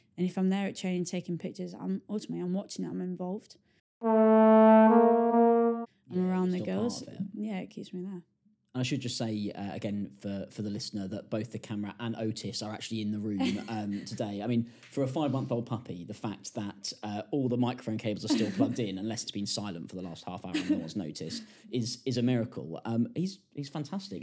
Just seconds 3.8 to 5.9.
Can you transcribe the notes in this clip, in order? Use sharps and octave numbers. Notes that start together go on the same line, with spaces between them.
A3
A#3
A#3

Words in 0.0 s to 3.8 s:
And if I'm there at training taking pictures, I'm ultimately I'm watching it, I'm involved.